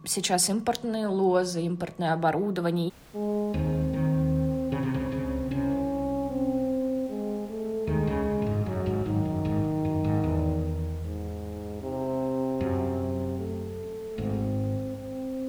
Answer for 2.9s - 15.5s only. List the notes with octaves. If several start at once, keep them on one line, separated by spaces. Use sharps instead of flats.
G#3
D#2 D#3 C4
D#2 D#3
C#3 C4
C3
C#2 C#3
C#2 C#3
C2 C3 C#4
C4
G#3
A3
D#2 D#3 G#3
C#2 C#3
F#2
G#1 G#2
F#2 F#3
G#1 G#2
G#1 G#2 D#3
F#2
G#1 G#2
F#2
G#1 G#2
E2
G#2
C3
F#2
A3
G#1 G#2 C4
C4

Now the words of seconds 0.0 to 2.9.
сейчас импортные лозы, импортное оборудование,